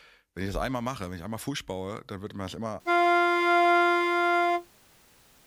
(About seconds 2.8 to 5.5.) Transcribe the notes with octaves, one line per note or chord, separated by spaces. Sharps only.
F4 F5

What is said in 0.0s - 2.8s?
Wenn ich das einmal mache, wenn ich einmal Fuß baue, dann wird mir das immer